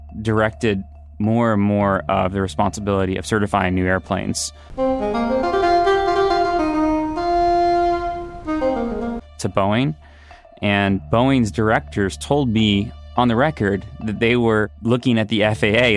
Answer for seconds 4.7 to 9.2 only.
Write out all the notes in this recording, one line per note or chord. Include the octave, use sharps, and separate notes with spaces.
C4
G#3
A#3
C4
F4
G4
F4
G4
F4
G4
F4
F4
D#4
D#4
F4
D#4
C4
A#3
G#3
A#3